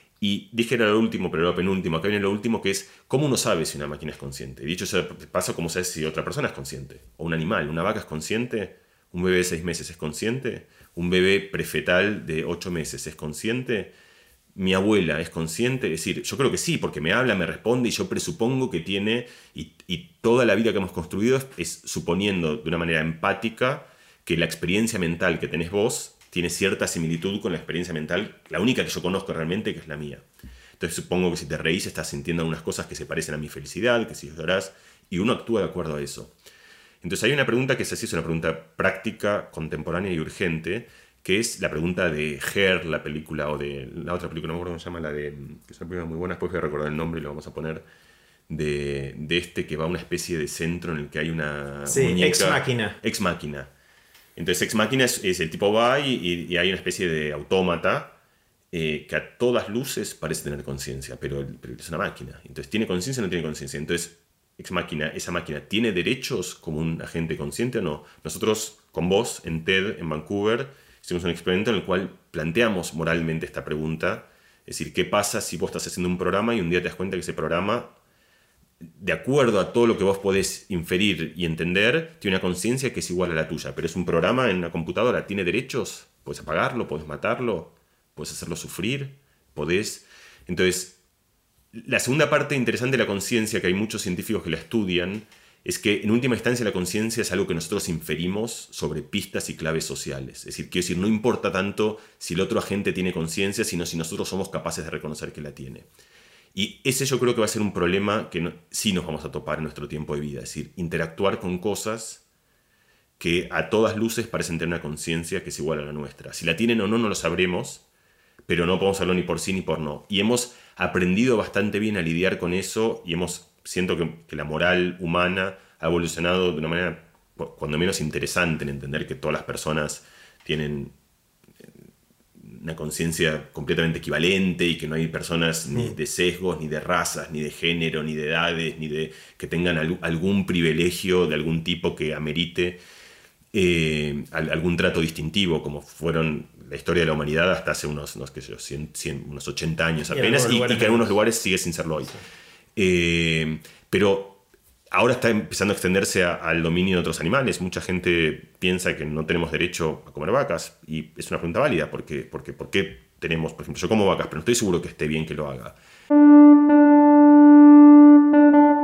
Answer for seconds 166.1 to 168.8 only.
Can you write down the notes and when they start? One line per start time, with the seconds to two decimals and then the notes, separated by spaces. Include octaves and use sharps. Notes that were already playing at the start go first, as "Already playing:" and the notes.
Already playing: D4
166.69 D4
168.33 D4
168.53 D4